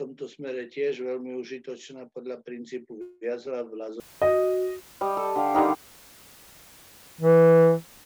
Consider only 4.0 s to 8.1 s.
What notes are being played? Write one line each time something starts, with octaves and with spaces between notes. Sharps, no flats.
F#4 D#5
G3 D#5
A4
D3 G4 F5
D3 D#3 G3 D#4
E3